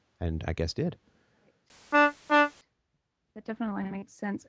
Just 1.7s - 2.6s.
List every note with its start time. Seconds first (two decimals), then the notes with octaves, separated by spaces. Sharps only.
1.93 D4
2.31 D4